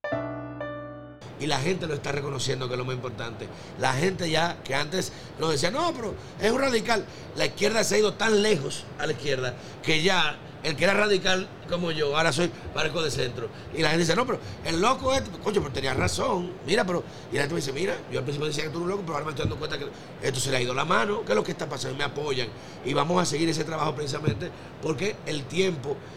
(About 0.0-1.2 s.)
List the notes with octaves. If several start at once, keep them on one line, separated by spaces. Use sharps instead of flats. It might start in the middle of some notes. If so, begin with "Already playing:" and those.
D5
B1 B2 B3 D4 E5
D5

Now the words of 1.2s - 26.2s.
y la gente lo está reconociendo, que es lo más importante. La gente ya, que antes nos decía, no, pero es un radical. La izquierda se ha ido tan lejos a la izquierda que ya el que era radical como yo, ahora soy barco de centro. Y la gente dice, no, pero el loco es, coño, pero tenía razón. Mira, pero. Y la gente me dice, mira, yo al principio decía que tú eres un loco, pero ahora me estoy dando cuenta que esto se le ha ido la mano. ¿Qué es lo que está pasando? Y me apoyan. Y vamos a seguir ese trabajo precisamente porque el tiempo